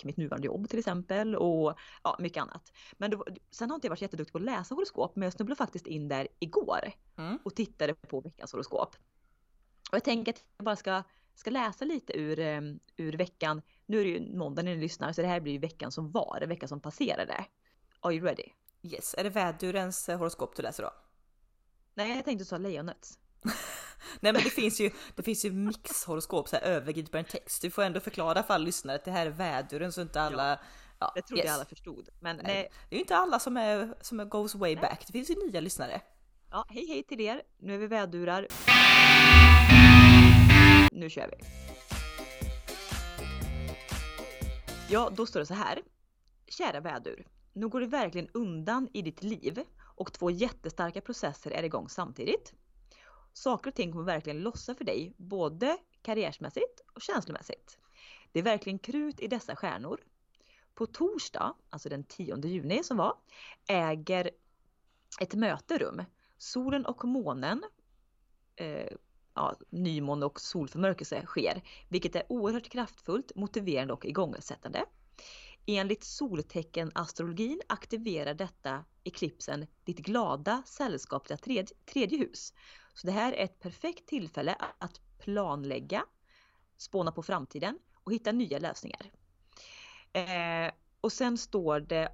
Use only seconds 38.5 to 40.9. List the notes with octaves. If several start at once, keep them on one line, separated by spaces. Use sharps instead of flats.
B3 G4
D#2
A1 F2 B2 B3 D#4
G2